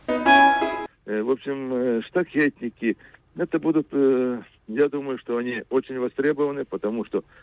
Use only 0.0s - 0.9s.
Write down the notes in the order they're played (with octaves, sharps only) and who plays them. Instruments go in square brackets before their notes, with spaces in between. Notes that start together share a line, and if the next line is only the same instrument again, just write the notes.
[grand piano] B3 D#4
[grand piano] C#4 E4 [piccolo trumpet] G#5
[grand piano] E4 G#4